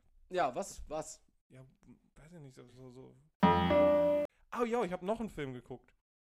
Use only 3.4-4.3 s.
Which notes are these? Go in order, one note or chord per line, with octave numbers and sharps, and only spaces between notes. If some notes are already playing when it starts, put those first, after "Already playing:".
F2
D4